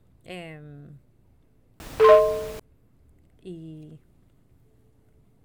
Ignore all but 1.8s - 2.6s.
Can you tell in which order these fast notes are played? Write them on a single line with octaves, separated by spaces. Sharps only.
A4 C6 D#5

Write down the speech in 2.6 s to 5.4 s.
y